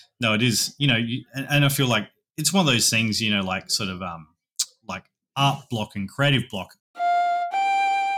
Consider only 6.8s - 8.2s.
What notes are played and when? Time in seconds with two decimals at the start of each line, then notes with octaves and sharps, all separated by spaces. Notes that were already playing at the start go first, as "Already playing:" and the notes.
6.98 F5
7.53 G5